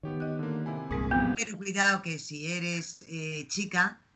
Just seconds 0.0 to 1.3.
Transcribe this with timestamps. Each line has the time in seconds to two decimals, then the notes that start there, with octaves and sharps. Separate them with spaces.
0.03 D#3 B3 G4 C#5
0.20 D#5 F#6
0.39 D3 A#3
0.66 C3 E4 G#5
0.91 C2 G2 A#2 G#3 A#3 C4 G#4
1.11 C3 E3 F3 B3 F4